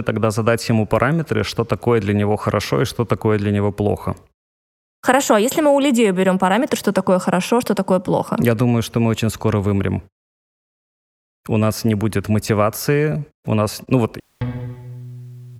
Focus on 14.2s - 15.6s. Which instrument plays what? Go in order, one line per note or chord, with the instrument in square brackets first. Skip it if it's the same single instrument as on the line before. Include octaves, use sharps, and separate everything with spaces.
[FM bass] B2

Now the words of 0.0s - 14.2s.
тогда задать ему параметры, что такое для него хорошо и что такое для него плохо. Хорошо, а если мы у людей берем параметры, что такое хорошо, что такое плохо? Я думаю, что мы очень скоро вымрем. У нас не будет мотивации. У нас, ну вот,